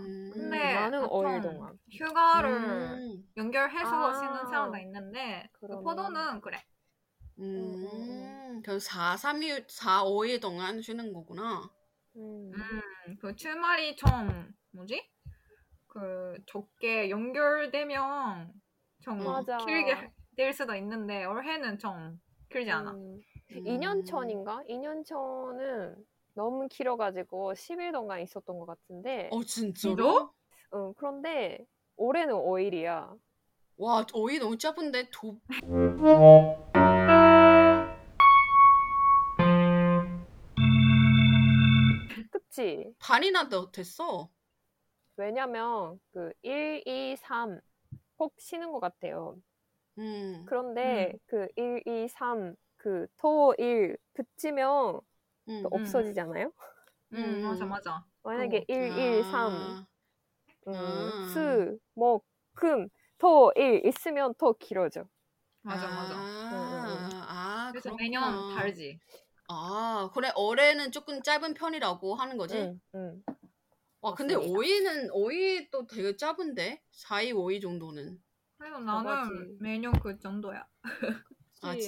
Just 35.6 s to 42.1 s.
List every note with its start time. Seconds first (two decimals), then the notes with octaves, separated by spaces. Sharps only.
35.63 F2
36.00 D#4
36.12 D#3
36.75 F#2
37.08 E4
38.20 C#6
39.39 F3
40.57 F#2 C3 A3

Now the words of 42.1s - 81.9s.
그치? 반이나 더 됐어. 왜냐면 그 1, 2, 3꼭 쉬는 것 같아요. 음. 그런데 그 1, 2, 3, 그 토, 일 붙이면 음. 또 없어지잖아요? 음, 음. 맞아 맞아. 만약에 어. 1, 1, 3, 아. 음, 아. 수, 목, 금, 토, 일 있으면 더 길어져. 맞아 맞아. 아, 아 그래서 그렇구나. 매년 다르지. 아, 그래 올해는 조금 짧은 편이라고 하는 거지? 응, 응. 와, 근데 맞습니다. 5위는 5위 또 되게 짧은데? 4위, 5위 정도는. 그래서 맞지. 나는 매년 그 정도야. 아, 그치.